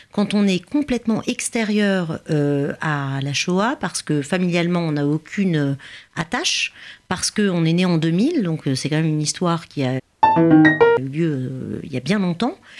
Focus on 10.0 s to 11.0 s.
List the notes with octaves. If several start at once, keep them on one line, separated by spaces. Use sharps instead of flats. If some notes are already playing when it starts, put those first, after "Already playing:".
A5
E3
D#3
A#6
A#4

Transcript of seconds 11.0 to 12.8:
eu lieu il y a bien longtemps.